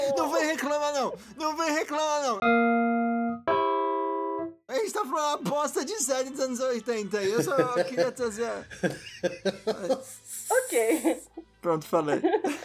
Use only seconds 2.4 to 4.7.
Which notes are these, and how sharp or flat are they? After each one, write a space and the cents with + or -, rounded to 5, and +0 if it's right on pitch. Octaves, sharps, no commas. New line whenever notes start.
A#3 +5 F5 +0 D#6 +0
E4 +0 G4 +25 C5 +45